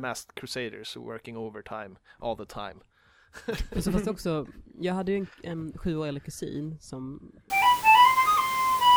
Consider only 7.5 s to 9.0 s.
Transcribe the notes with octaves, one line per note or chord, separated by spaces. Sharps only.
G5
B5
A5
B5
C6
C6
D#6
C6
B5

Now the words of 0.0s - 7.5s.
Masked Crusaders working overtime all the time. Och så fast det också, jag hade ju en, en sju år äldre kusin som